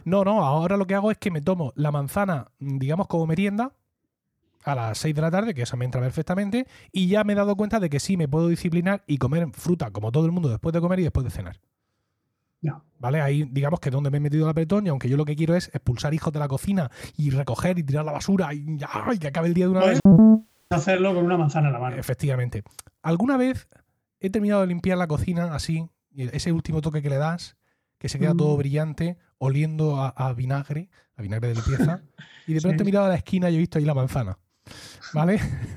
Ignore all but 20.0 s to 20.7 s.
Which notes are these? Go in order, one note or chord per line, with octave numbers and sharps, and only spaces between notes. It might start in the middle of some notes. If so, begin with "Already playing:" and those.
G3
E3
A3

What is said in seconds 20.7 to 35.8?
Puedes hacerlo con una manzana en la mano. Efectivamente. ¿Alguna vez he terminado de limpiar la cocina así, ese último toque que le das, que se queda todo mm. brillante, oliendo a, vinagre, a vinagre de limpieza, y de pronto he mirado a la esquina y he visto ahí la manzana. ¿Vale?